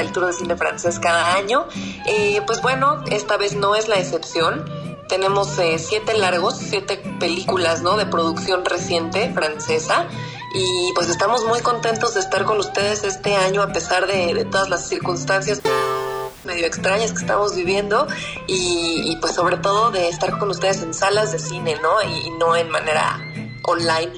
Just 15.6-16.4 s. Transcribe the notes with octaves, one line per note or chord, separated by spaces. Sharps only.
C3 A4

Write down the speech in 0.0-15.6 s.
el Tour de Cine francés cada año. Eh, pues bueno, esta vez no es la excepción. Tenemos eh, siete largos, siete películas, ¿no? De producción reciente francesa y pues estamos muy contentos de estar con ustedes este año a pesar de, todas las circunstancias